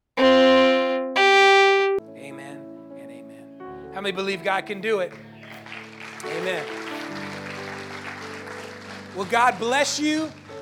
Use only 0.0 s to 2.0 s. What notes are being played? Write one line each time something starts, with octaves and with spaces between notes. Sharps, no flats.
C4 F4
G4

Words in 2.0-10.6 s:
amen and amen. How many believe God can do it? Amen. Well, God bless you.